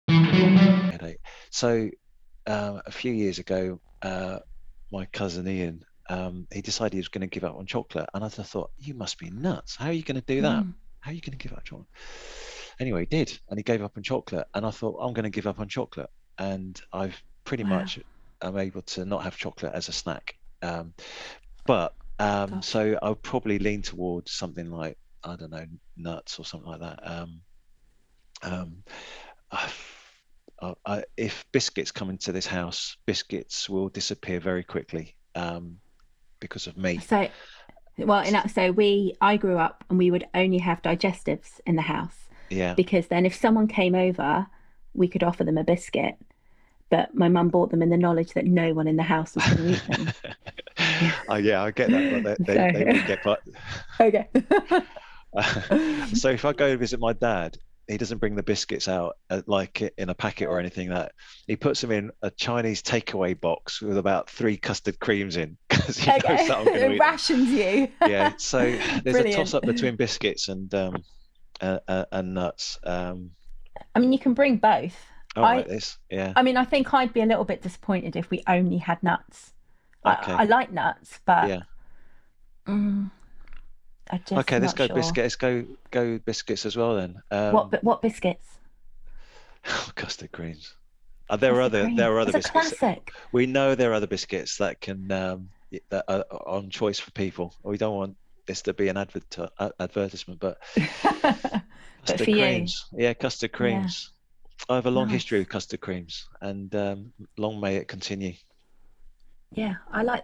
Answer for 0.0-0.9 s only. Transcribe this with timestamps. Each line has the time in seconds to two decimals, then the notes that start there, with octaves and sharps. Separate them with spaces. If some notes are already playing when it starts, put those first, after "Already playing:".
0.09 E3
0.33 F#3
0.57 G3